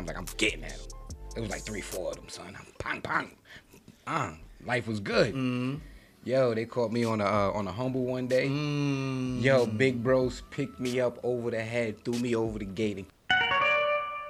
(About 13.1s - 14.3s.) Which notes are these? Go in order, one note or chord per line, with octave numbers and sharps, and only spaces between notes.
F#5
A#4
C#5
D5